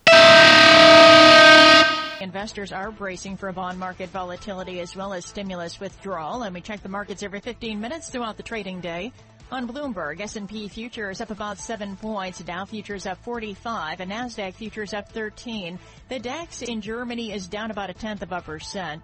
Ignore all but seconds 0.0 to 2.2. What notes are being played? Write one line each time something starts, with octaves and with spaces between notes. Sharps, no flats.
D#4 E5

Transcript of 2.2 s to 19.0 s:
Investors are bracing for bond market volatility as well as stimulus withdrawal. And we check the markets every 15 minutes throughout the trading day. On Bloomberg, S&P futures up about 7 points, Dow futures up 45, and Nasdaq futures up 13. The DAX in Germany is down about a tenth of a percent.